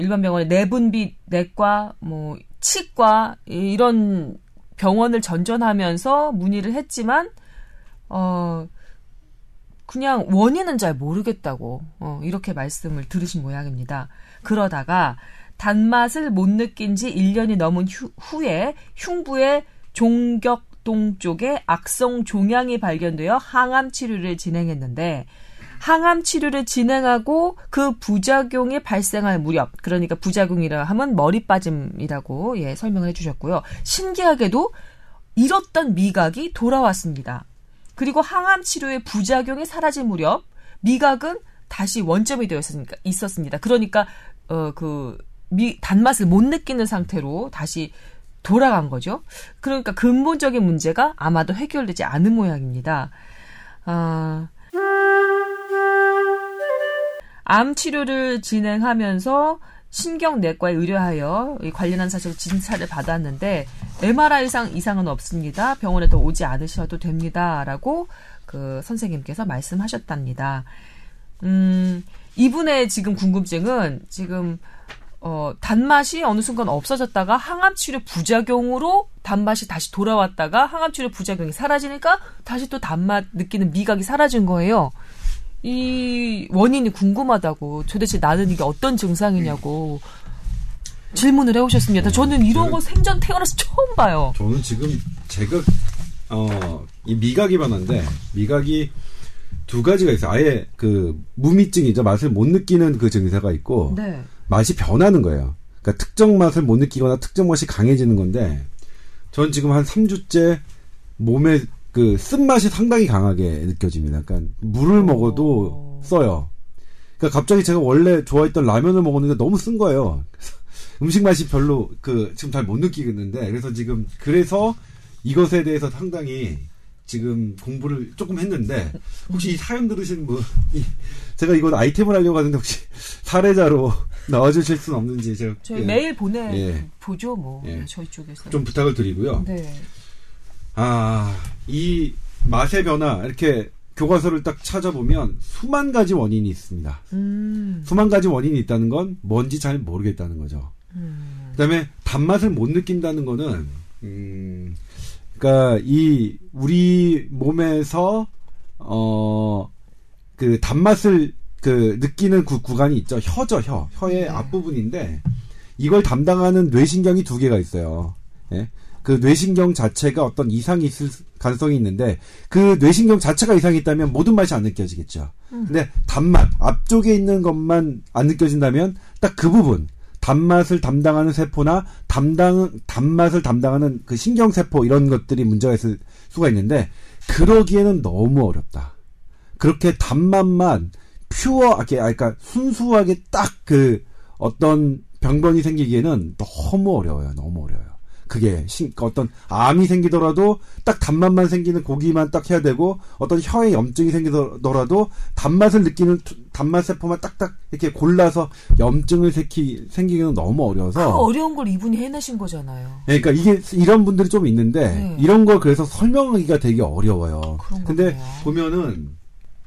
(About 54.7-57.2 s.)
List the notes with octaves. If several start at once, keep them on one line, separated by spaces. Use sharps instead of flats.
F4
G4
G4
D5
C5
D5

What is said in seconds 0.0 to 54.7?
일반 병원의 내분비 내과, 뭐 치과 이- 이런 병원을 전전하면서 문의를 했지만 어 그냥 원인은 잘 모르겠다고 어, 이렇게 말씀을 들으신 모양입니다. 그러다가 단맛을 못 느낀 지 1년이 넘은 휴, 후에 흉부의 종격 동 쪽에 악성 종양이 발견되어 항암 치료를 진행했는데 항암 치료를 진행하고 그 부작용이 발생할 무렵, 그러니까 부작용이라 하면 머리 빠짐이라고 예, 설명을 해주셨고요. 신기하게도 잃었던 미각이 돌아왔습니다. 그리고 항암 치료의 부작용이 사라진 무렵 미각은 다시 원점이 되어 있었으니까 있었습니다. 그러니까 어그 단맛을 못 느끼는 상태로 다시 돌아간 거죠. 그러니까 근본적인 문제가 아마도 해결되지 않은 모양입니다. 아,